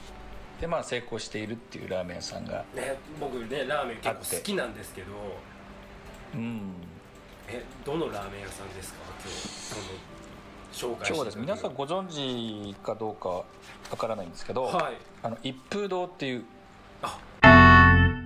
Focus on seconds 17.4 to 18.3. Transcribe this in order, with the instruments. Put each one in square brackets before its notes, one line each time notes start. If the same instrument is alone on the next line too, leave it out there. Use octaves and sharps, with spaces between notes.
[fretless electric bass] F1 F2 C3 [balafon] B3 E5 [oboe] F#4 [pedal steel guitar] A4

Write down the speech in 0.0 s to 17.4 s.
でまあ成功しているっていうラーメン屋さんがえね僕ねラーメン結構好きなんですけど。うん。えどのラーメン屋さんですか？今日その紹介今日はですね皆さんごご存知かどうかわからないんですけど、はい。あの一風堂っていうあ